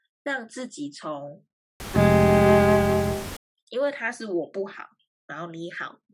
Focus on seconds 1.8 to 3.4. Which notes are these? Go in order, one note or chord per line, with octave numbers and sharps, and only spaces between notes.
F1 G#3 G4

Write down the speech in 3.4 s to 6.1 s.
因为他是我不好，然后你好